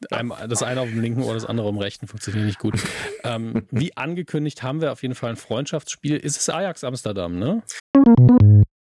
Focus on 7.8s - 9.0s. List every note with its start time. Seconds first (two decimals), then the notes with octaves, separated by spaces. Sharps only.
7.95 C#4
8.06 A#3
8.17 B2
8.29 B3
8.40 G#2